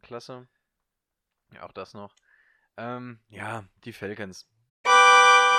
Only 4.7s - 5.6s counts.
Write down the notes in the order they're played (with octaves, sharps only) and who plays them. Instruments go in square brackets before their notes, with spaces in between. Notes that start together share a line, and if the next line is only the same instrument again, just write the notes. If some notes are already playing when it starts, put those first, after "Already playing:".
[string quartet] B4 G5 D6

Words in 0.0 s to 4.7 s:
Klasse. Ja, auch das noch. Ähm, ja, die Falcons.